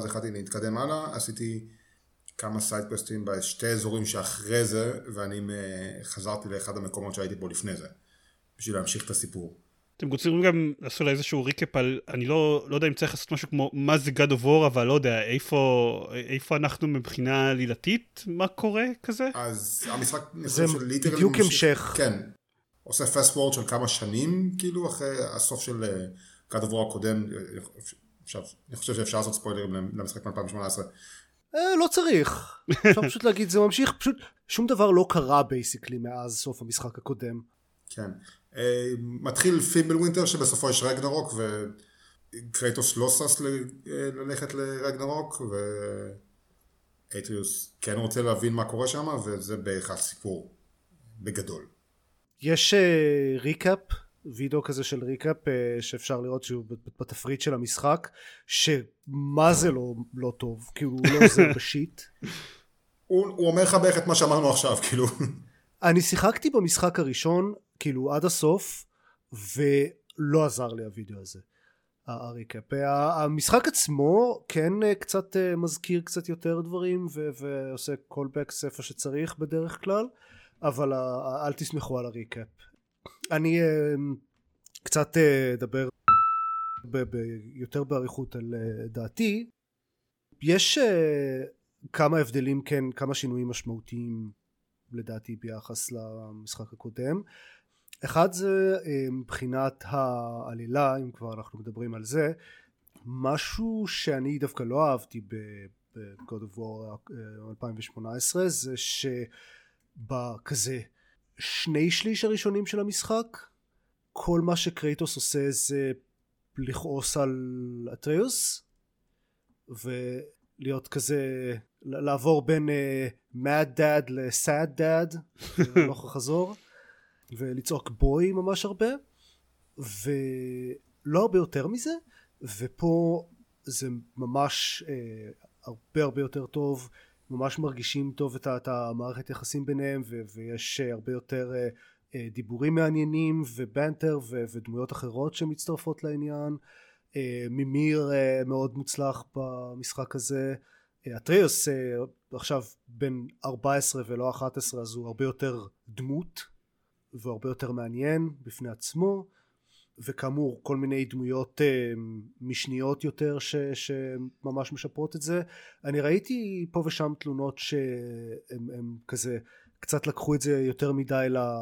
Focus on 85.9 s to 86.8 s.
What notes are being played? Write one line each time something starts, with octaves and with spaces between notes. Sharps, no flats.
E6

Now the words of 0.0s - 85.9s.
החלטתי להתקדם הלאה, עשיתי כמה סיידקווסטים בשתי אזורים שאחרי זה ואני מ- חזרתי לאחד המקומות שהייתי בו לפני זה. בשביל להמשיך את הסיפור. אתם רוצים גם לעשות לה איזשהו ריקאפ על, אני לא, לא יודע אם צריך לעשות משהו כמו מה זה God of War, אבל לא יודע, איפה, איפה אנחנו מבחינה עלילתית, מה קורה כזה? אז המשחק, זה בדיוק ממשיך- המשך. כן. עושה פסט וורד של כמה שנים, כאילו, אחרי הסוף של אה, God of War הקודם. עכשיו, אני חושב שאפשר לעשות ספוילרים למשחק מ-2018. אה, לא צריך אפשר פשוט להגיד זה ממשיך פשוט שום דבר לא קרה basically מאז סוף המשחק הקודם כן. אה, מתחיל פימבל ווינטר שבסופו יש רגנרוק וקרייטוס לא שש ללכת לרגנרוק ואטריוס כן רוצה להבין מה קורה שם וזה בערך הסיפור בגדול. יש recap uh, וידאו כזה של recap שאפשר לראות שהוא בתפריט של המשחק שמה זה לא, לא טוב כאילו הוא לא עוזר ב shit. הוא, הוא אומר לך בערך את מה שאמרנו עכשיו כאילו. אני שיחקתי במשחק הראשון כאילו עד הסוף ולא עזר לי הוידאו הזה. ה recap המשחק עצמו כן אה, קצת אה, מזכיר קצת יותר דברים ו- ועושה callbacks איפה שצריך בדרך כלל אבל אל תסמכו על ה recap אני אה, קצת אדבר